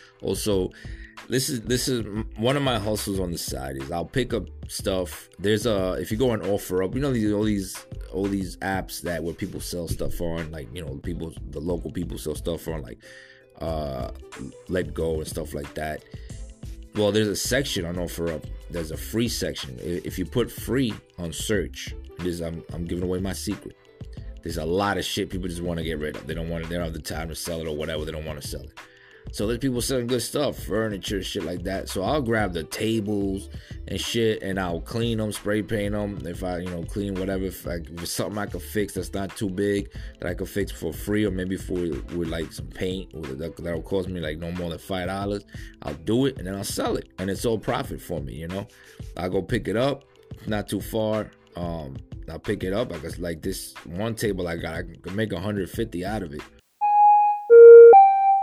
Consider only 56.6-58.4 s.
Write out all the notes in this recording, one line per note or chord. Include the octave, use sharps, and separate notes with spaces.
G#5
A#4
G5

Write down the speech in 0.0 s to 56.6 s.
also this is this is one of my hustles on the side is I'll pick up stuff. There's a if you go on OfferUp, you know these all these all these apps that where people sell stuff on, like you know people the local people sell stuff on, like uh, letgo and stuff like that. Well, there's a section on OfferUp. There's a free section. If you put free on search, this I'm I'm giving away my secret. There's a lot of shit people just want to get rid of. They don't want it. They don't have the time to sell it or whatever. They don't want to sell it. So there's people selling good stuff, furniture, shit like that. So I'll grab the tables and shit, and I'll clean them, spray paint them. If I, you know, clean whatever, if, I, if it's something I can fix that's not too big that I can fix for free, or maybe for with like some paint, that, that'll cost me like no more than five dollars. I'll do it and then I'll sell it, and it's all profit for me. You know, I go pick it up, not too far. Um, I'll pick it up. I guess like this one table I got, I can make 150 out of it.